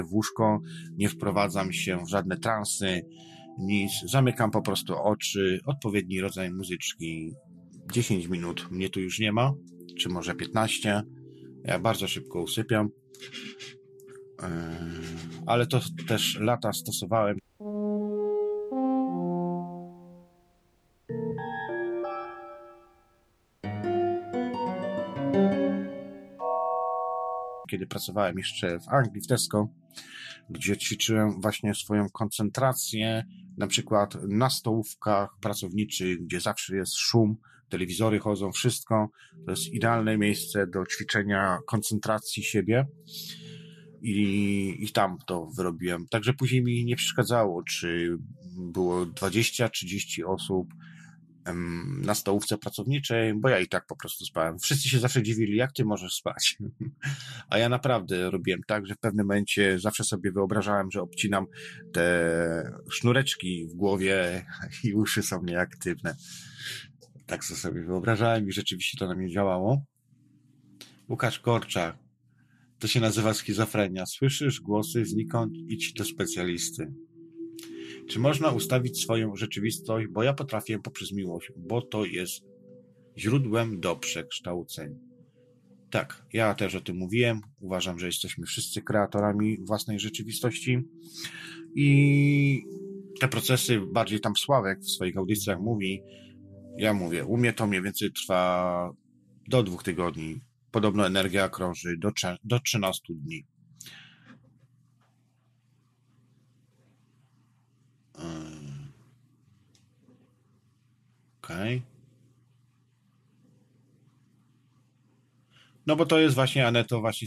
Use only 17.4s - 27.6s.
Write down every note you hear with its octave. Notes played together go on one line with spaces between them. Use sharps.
G#3
G#4
C4
F3
C3 E3 A#3 A4 A#4
G5 A5 A#5 G#6
F4 D5
G5 G#5 D6 E6
G#2
F4
B3
A#5
F#3
D5
E4
C#3
G3
C#4
B4 D#5 E5 F#5 A#5 C#6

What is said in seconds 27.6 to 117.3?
kiedy pracowałem jeszcze w Anglii, w Tesco, gdzie ćwiczyłem właśnie swoją koncentrację, na przykład na stołówkach pracowniczych, gdzie zawsze jest szum, telewizory chodzą, wszystko. To jest idealne miejsce do ćwiczenia koncentracji siebie. I, i tam to wyrobiłem. Także później mi nie przeszkadzało, czy było 20-30 osób, na stołówce pracowniczej, bo ja i tak po prostu spałem. Wszyscy się zawsze dziwili, jak ty możesz spać? A ja naprawdę robiłem tak, że w pewnym momencie zawsze sobie wyobrażałem, że obcinam te sznureczki w głowie i uszy są nieaktywne. Tak sobie wyobrażałem i rzeczywiście to na mnie działało. Łukasz Korczak. To się nazywa schizofrenia. Słyszysz głosy znikąd, idź do specjalisty. Czy można ustawić swoją rzeczywistość, bo ja potrafię poprzez miłość, bo to jest źródłem do przekształceń. Tak, ja też o tym mówiłem. Uważam, że jesteśmy wszyscy kreatorami własnej rzeczywistości i te procesy, bardziej tam Sławek w swoich audycjach mówi, ja mówię, u mnie to mniej więcej trwa do dwóch tygodni. Podobno energia krąży do, do 13 dni. Okej. Okay. No bo to jest właśnie, Aneto, właśnie